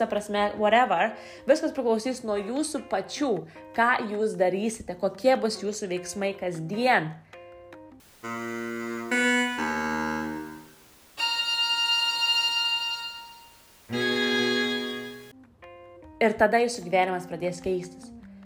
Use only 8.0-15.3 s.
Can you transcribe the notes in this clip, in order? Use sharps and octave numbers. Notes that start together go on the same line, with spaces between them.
A#2
B3
D#2
A#5 F6
B2 G#4 G#6